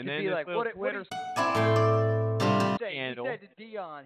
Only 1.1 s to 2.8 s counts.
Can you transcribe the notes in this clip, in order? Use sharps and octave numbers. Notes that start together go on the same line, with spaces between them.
F#5
C4 E4 D5 G#5
A2 G5 C6
D5
C3 G3 D4 F4
G3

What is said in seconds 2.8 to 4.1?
say? scandal. He said to Deion,